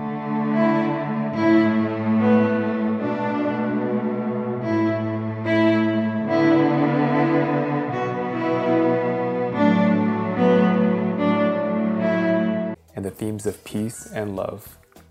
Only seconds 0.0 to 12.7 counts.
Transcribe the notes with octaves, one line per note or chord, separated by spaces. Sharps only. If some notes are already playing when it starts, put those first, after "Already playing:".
Already playing: D3 A3
E4
A2 A3 E4
B3
B2 A3 D4
A2 A3 E4
E4
D3 B3 E4
E4
B2 F#3 B3 F#4
E4
A2 F#3 A3 D4
B3
A2 F#3 A3 D4
E4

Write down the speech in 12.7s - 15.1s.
and the themes of peace and love.